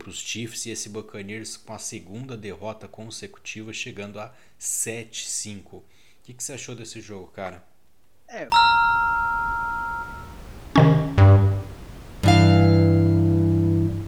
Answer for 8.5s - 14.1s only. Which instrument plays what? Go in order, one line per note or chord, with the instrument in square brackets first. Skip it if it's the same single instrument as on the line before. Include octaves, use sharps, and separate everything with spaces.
[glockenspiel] A#5 E6 F6
[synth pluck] C3 D#3 C#4
[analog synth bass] G2
[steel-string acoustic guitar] G2 E3 F5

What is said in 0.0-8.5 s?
para os Chiefs e esse Buccaneers com a segunda derrota consecutiva, chegando a 7-5. O que, que você achou desse jogo, cara? É,